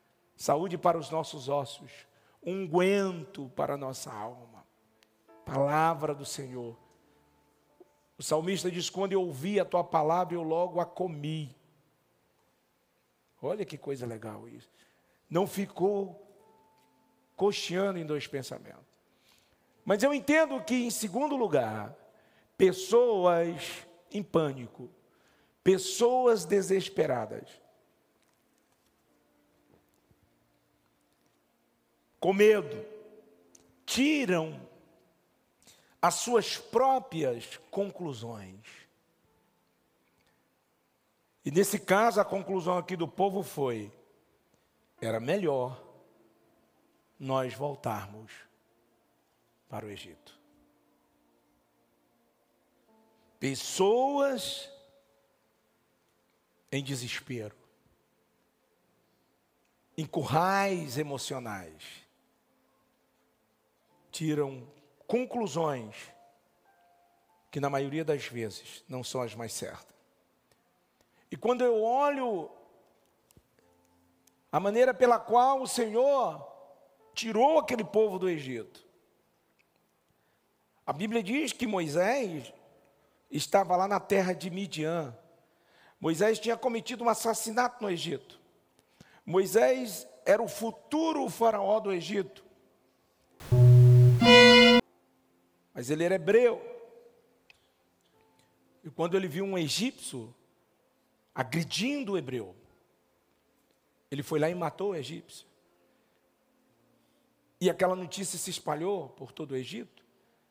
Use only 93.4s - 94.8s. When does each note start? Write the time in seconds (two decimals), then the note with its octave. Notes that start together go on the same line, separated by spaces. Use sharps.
93.52 B2
94.21 A#3 B4 F5